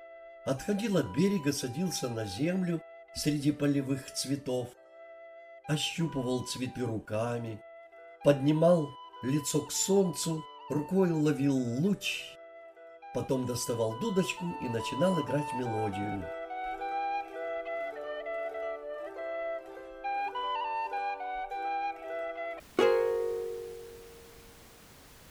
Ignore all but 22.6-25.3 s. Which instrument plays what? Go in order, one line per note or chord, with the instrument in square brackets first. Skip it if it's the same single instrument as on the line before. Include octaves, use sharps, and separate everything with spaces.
[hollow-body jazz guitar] F#4 G#4 A#4 C5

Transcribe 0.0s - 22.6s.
Отходил от берега, садился на землю среди полевых цветов. Ощупывал цветы руками, поднимал лицо к солнцу, рукой ловил луч. Потом доставал дудочку и начинал играть мелодию.